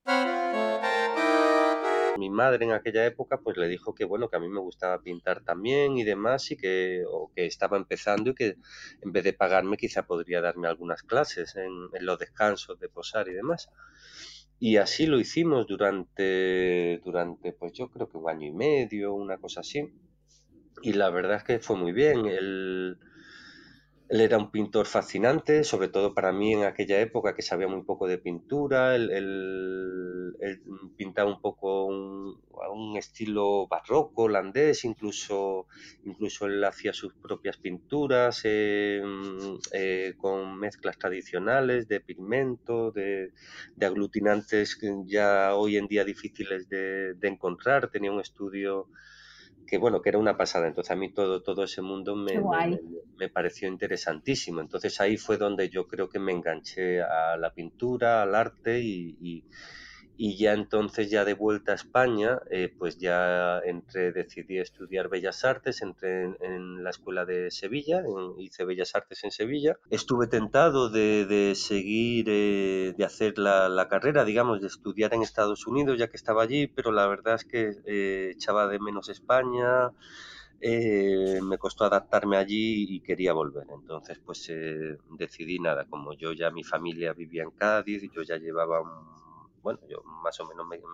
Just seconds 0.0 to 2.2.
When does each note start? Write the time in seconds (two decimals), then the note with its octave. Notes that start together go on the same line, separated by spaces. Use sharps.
0.08 C4 C5 C#5 F#5 B5 F6
0.25 F4
0.52 A3 C#5
0.83 A#4 C5 G5 A5 A#5
1.16 D#4 E4 A#4 D#5 G5 D6
1.83 F#4 G#4 A#4 E5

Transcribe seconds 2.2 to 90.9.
mi madre en aquella época, pues le dijo que, bueno, que a mí me gustaba pintar también y demás, y que, estaba empezando y que en vez de pagarme quizá podría darme algunas clases en los descansos de posar y demás. Y así lo hicimos durante, durante, pues yo creo que un año y medio, una cosa así. Y la verdad es que fue muy bien. El, él era un pintor fascinante, sobre todo para mí en aquella época que sabía muy poco de pintura. Él, pintaba un poco un, estilo barroco, holandés, incluso, incluso él hacía sus propias pinturas eh, eh, con mezclas tradicionales de pigmento, de, de, aglutinantes ya hoy en día difíciles de, de encontrar. Tenía un estudio que bueno, que era una pasada. Entonces a mí todo, todo ese mundo me, me, pareció interesantísimo. Entonces ahí fue donde yo creo que me enganché a la pintura, al arte y, y ya entonces ya de vuelta a España eh, pues ya entré decidí estudiar bellas artes entré en, la escuela de Sevilla hice bellas artes en Sevilla estuve tentado de, seguir eh, de hacer la, carrera digamos de estudiar en Estados Unidos ya que estaba allí pero la verdad es que eh, echaba de menos España me costó adaptarme allí y quería volver. Entonces, pues decidí nada, como yo ya mi familia vivía en Cádiz, yo ya llevaba un bueno, yo más o menos me,